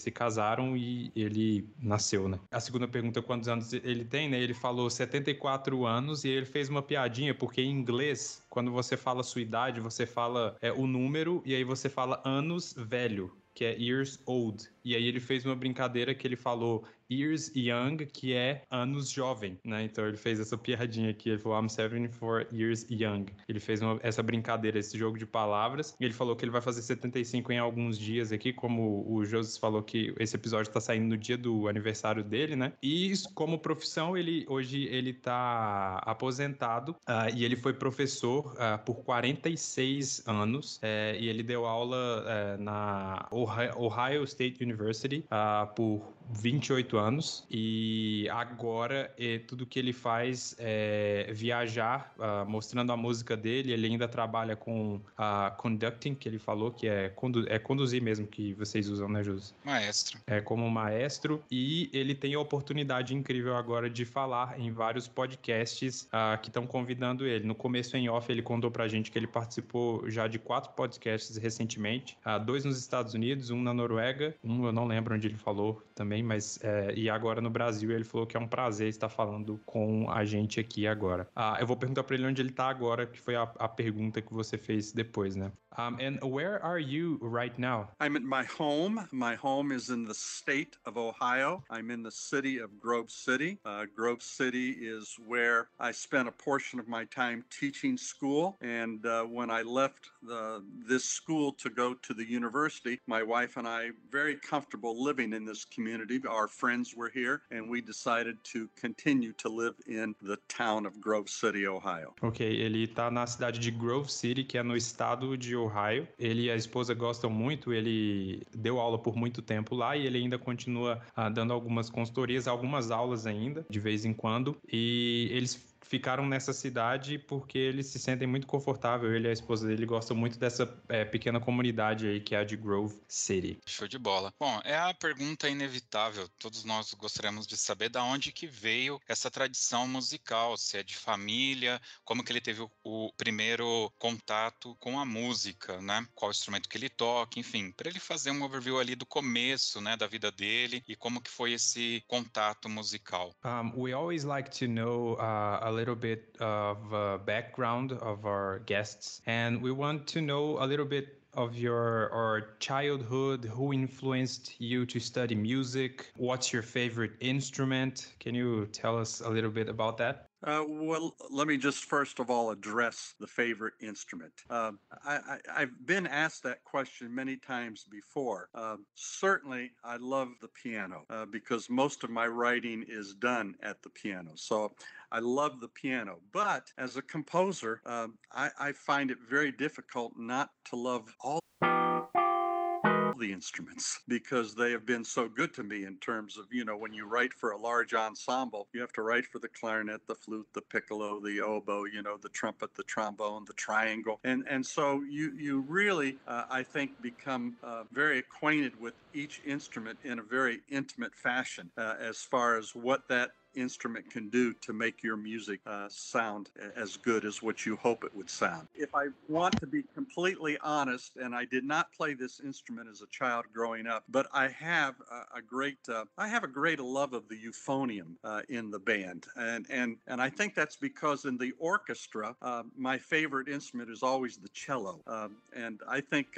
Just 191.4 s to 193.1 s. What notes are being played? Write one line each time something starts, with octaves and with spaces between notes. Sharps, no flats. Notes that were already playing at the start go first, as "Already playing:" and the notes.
F3 B3 D#4 G4
F4 G4
E3 G#3 F#4 A#4 B4 D#5